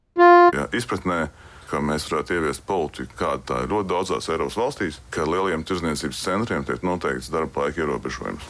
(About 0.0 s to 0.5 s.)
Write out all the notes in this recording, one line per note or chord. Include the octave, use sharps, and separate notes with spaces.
F4